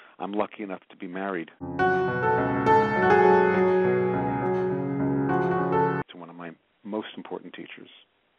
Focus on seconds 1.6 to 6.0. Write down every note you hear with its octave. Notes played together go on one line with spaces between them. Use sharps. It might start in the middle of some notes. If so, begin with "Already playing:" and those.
Already playing: F2 C#3
F#3 F#4
B2
A4
C#2
G#2 A4
F#3
F#4
G#4
F#3
F#3
B2
C#2
F#3
C#3
C#2
F3 F#4
F#4
C#3
A4